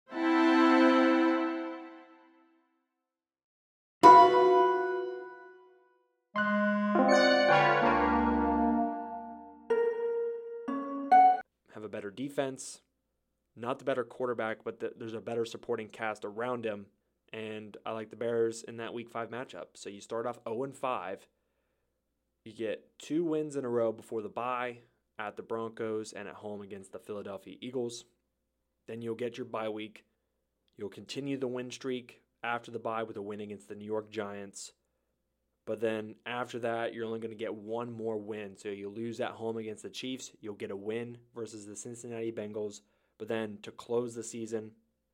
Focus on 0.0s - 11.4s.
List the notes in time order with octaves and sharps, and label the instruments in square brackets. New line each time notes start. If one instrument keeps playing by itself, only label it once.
[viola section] C4 E4 C5 E5 F#5 A5
[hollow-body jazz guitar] F4 F#4 F5 [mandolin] B4
[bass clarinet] G#3 [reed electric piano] C6 F#6
[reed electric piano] C4 F4
[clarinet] D5 [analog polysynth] F#5 C#7
[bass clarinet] D3 [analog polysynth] F4 B4 C#5 [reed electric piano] G5 G#5 F6
[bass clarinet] C#2 [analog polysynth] A#3 [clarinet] D4
[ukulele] A#4
C#4
F#5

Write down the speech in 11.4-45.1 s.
have a better defense, not the better quarterback, but the, there's a better supporting cast around him and I like the Bears in that Week Five matchup. So you start off 0 and 5. You get two wins in a row before the bye at the Broncos and at home against the Philadelphia Eagles. Then you'll get your bye week. You'll continue the win streak after the bye with a win against the New York Giants. But then after that, you're only going to get one more win. So you lose at home against the Chiefs. You'll get a win versus the Cincinnati Bengals. But then to close the season,